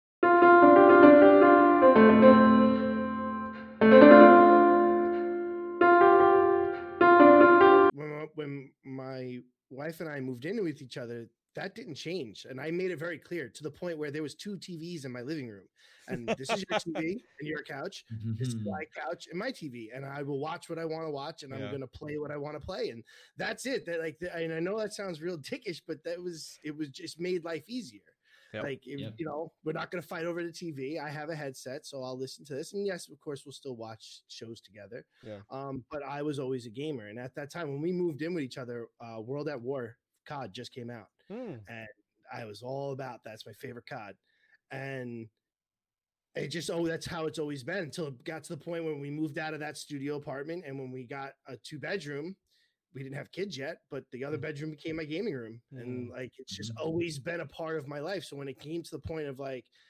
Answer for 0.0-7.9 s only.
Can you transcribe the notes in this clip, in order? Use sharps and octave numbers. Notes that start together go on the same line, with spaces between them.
F4
F4
D4
G4
F4
D4
G4
F4
C4
A3
A3
C4
A3
C4
D4
F4
F4
F4
G4
G4
F4
D4
F4
G4